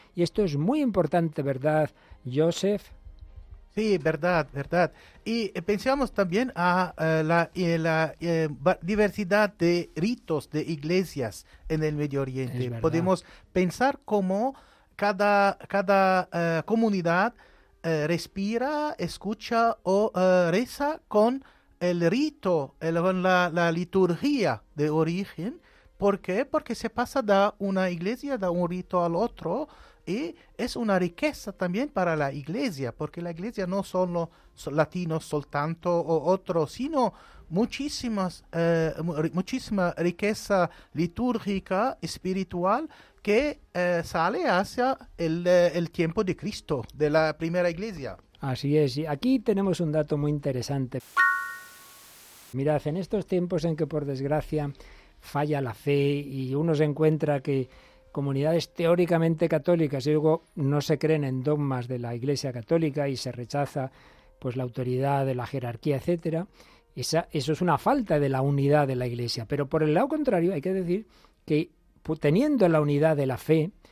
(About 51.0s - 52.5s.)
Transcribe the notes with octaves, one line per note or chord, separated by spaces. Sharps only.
C#6 F6 F#6 A#6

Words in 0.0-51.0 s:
Y esto es muy importante, ¿verdad, Joseph? Sí, verdad, verdad. Y eh, pensamos también a la, eh, la eh, diversidad de ritos de iglesias en el Medio Oriente. Podemos pensar cómo cada, cada comunidad respira, escucha o reza con el rito, el, la, la liturgia de origen. ¿Por qué? Porque se pasa de una iglesia, de un rito al otro, y es una riqueza también para la iglesia, porque la iglesia no son los latinos soltanto o otros, sino muchísimas, eh, muchísima riqueza litúrgica, espiritual, que eh, sale hacia el, eh, el tiempo de Cristo, de la primera iglesia. Así es, y aquí tenemos un dato muy interesante.